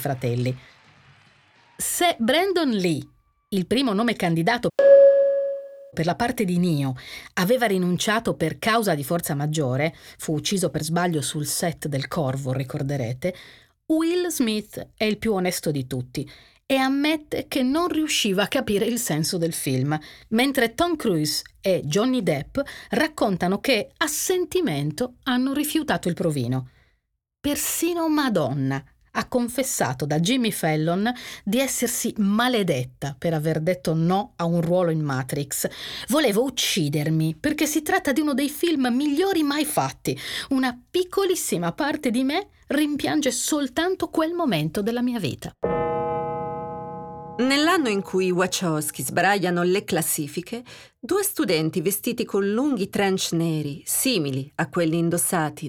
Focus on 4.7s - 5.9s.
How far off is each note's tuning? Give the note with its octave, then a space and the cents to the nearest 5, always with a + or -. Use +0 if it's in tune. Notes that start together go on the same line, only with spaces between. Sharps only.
C#5 +0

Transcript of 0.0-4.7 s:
fratelli. Se Brandon Lee, il primo nome candidato